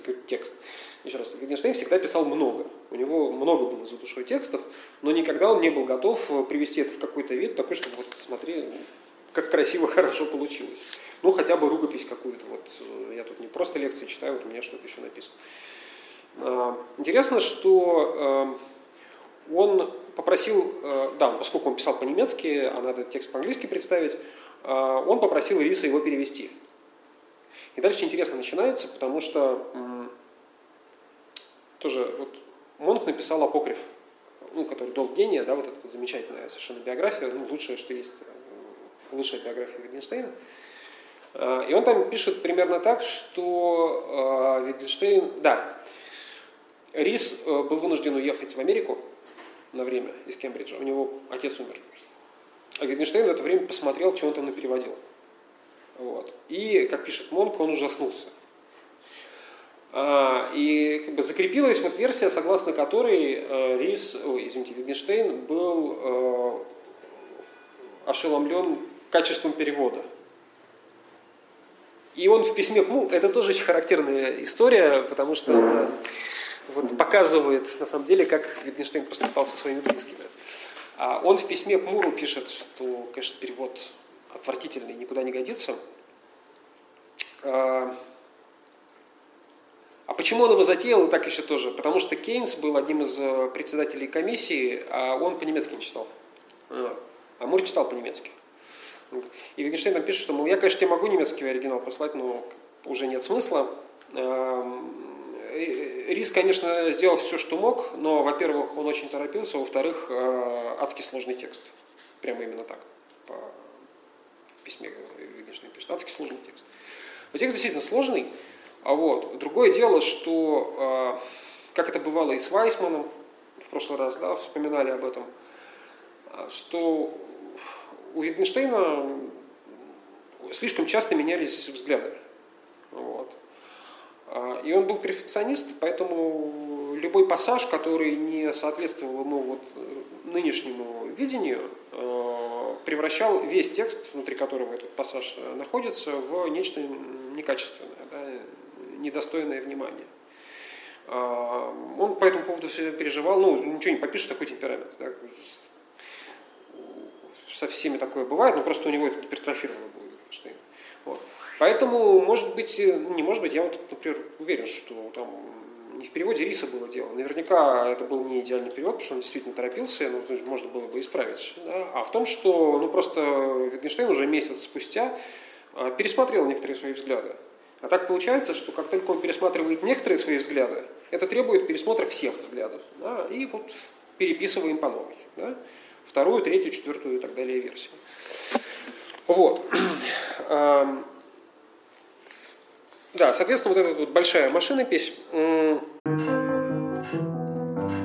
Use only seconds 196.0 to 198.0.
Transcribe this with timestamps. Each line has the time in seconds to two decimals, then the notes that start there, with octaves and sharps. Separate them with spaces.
196.06 D#3
196.27 C4
196.49 C4
196.70 D#3
196.91 F#4
197.13 E3
197.34 B3
197.55 B3
197.76 G2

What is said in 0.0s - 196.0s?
какой-то текст. Еще раз, Wittgenstein всегда писал много. У него много было за душой текстов, но никогда он не был готов привести это в какой-то вид такой, чтобы вот смотри, как красиво, хорошо получилось. Ну, хотя бы рукопись какую-то. Вот э, я тут не просто лекции читаю, вот у меня что-то еще написано. А, интересно, что э, он попросил, э, да, поскольку он писал по-немецки, а надо текст по-английски представить, он попросил Ириса его перевести. И дальше интересно начинается, потому что тоже вот Монк написал апокриф, ну, который «Долг гения», да, вот эта замечательная совершенно биография, ну, лучшее, что есть высшая биография Wittgensteina. А, и он там пишет примерно так, что а, Wittgenstein, да, Рис э, был вынужден уехать в Америку на время из Кембриджа. У него отец умер. А Wittgenstein в это время посмотрел, что он там напереводил. Вот. И, как пишет Монк, он ужаснулся. А, и как бы закрепилась вот версия, согласно которой э, Рис, ой, извините, Wittgenstein был э, ошеломлен качеством перевода. И он в письме Му, это тоже очень характерная история, потому что она вот показывает, на самом деле, как Wittgenstein поступал со своими близкими. А он в письме к Муру пишет, что, конечно, перевод отвратительный, никуда не годится. А, а почему он его затеял, так еще тоже? Потому что Кейнс был одним из э, председателей комиссии, а он по-немецки не читал. А Мур читал по-немецки. И Wittgenstein там пишет, что, мол, я, конечно, тебе могу немецкий оригинал послать, но уже нет смысла. Рис, конечно, сделал все, что мог, но, во-первых, он очень торопился, во-вторых, э, адски сложный текст. Прямо именно так. По письме Wittgenstein пишет. Адски сложный текст. Но текст действительно сложный. А вот. Другое дело, что, э, как это бывало и с Вайсманом, в прошлый раз да, вспоминали об этом, что у Wittgensteina слишком часто менялись взгляды. Вот. А, и он был перфекционист, поэтому любой пассаж, который не соответствовал ему вот нынешнему видению, а, превращал весь текст, внутри которого этот пассаж находится, в нечто некачественное, да, недостойное внимания. А, он по этому поводу переживал, ну, ничего не попишешь, такой темперамент. Да, со всеми такое бывает, но просто у него это гипертрофировано будет. Вот. Поэтому, может быть, не может быть, я вот, например, уверен, что там не в переводе риса было дело. Наверняка это был не идеальный перевод, потому что он действительно торопился, ну, можно было бы исправить. Да? А в том, что ну, просто Wittgenstein уже месяц спустя а, пересмотрел некоторые свои взгляды. А так получается, что как только он пересматривает некоторые свои взгляды, это требует пересмотра всех взглядов. Да? И вот переписываем по новой. Да? вторую, третью, четвертую и так далее версию. Вот. Да, соответственно, вот эта вот большая машинопись,